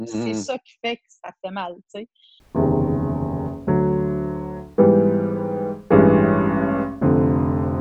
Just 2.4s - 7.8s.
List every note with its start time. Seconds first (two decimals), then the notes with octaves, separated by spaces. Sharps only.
2.55 F#1 E2 C3 D#3
3.67 D2 D3 F#3
4.78 G#2 E3 G3 B3
5.90 A1 G2 E3 G#3
7.01 F1 F2 D3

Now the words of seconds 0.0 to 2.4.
Puis Mhm. c'est ça qui fait que ça fait mal, tu sais.